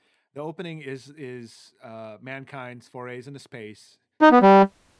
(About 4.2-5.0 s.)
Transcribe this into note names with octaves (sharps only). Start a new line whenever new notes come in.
D#4
B3
G3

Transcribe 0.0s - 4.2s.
The opening is is uh, mankind's forays into space.